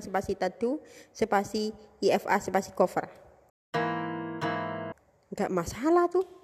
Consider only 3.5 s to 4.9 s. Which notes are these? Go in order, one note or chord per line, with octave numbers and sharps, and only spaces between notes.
G#2 E3 A#3 E4
G#2 E3 A#3 E4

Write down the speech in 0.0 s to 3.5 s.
spasi teduh spasi IFA spasi cover